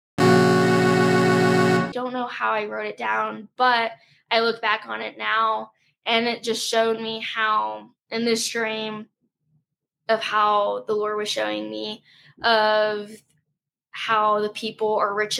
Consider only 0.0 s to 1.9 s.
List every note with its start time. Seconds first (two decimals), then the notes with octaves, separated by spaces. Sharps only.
0.18 A#1 C#3 F#4